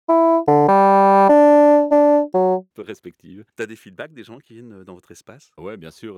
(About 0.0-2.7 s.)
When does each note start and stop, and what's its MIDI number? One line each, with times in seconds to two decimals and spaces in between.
0.09 0.38 64
0.48 0.67 50
0.68 1.28 55
1.29 1.86 62
1.91 2.20 62
2.34 2.55 54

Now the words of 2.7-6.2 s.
respectives. T'as des feedbacks des gens qui viennent euh, dans votre espace? Ouais, bien sûr.